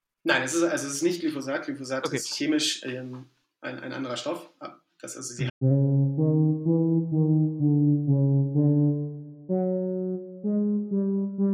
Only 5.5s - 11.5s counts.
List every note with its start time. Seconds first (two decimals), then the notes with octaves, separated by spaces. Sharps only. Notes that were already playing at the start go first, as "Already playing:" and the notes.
5.61 C3
5.71 C#3
6.17 D#3
6.65 E3
7.11 D#3
7.59 D3
8.07 C#3
8.54 D3
9.49 F#3
10.44 G#3
10.91 G3
11.38 G3